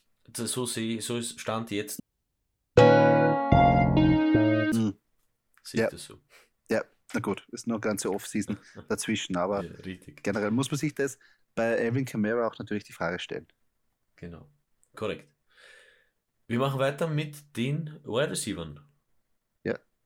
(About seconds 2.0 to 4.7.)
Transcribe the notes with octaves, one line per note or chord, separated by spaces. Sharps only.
A#2 D#3 A#3 C#4 B4
F1 D2 F5
D#4
A2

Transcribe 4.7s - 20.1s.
Mhm. Sehe ja. das so. Ja, na gut, ist nur ganze Off-Season dazwischen, aber ja, generell muss man sich das bei Alvin Kamara auch natürlich die Frage stellen. Genau. Korrekt. Wir machen weiter mit den Wide Receivers.